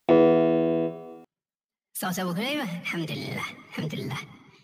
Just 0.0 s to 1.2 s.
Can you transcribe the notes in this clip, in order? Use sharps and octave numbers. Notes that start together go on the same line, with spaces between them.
E2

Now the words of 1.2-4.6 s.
صوت ابو كليبه الحمد لله الحمد لله